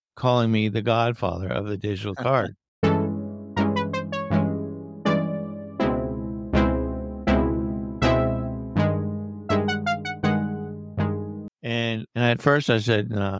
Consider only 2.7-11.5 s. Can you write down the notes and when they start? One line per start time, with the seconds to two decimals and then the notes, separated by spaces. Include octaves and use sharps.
2.83 G2 E3 G#3 C#4 A4
3.56 G2 E3 G#3 C#4 A#4
3.76 B4
3.93 C5
4.12 C#5
4.30 G2 E3 G#3 C#4
5.05 G2 E3 G#3 C#4 D5
5.80 C#2 B2 G#3 C4 E4
6.53 C#2 B2 G#3 C4 E4
7.27 C#2 B2 G#3 C4 E4
8.01 C#2 B2 G#3 C4 E4 E5
8.76 G2 D#3 G#3
9.49 G2 D#3 G#3 E5
9.68 F#5
9.86 F5
10.05 F#5
10.23 G2 D#3 G#3 F#5
10.97 G2 D#3 G#3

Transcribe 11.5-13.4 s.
And, and at first I said, no,